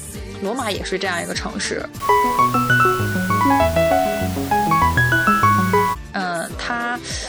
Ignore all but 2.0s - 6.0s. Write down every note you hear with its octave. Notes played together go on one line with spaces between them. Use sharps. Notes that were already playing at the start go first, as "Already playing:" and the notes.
Already playing: C#6
G#4 B5
B3
B2 C#6
B3 E6
B2 F#6
E6
F#4
G#2
F#3
G#2 C#6
B5
C#4
G#5
E2 E5
E3 E5
C#4 F#5
G#3
F#2
C#3
G#3 G#5
E3 C#6
E2 B5
B2 G#6
E4 F#6
G#3 E6
G#2 C#6
F#3
G#4 B5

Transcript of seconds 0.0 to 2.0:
罗马也是这样一个城市，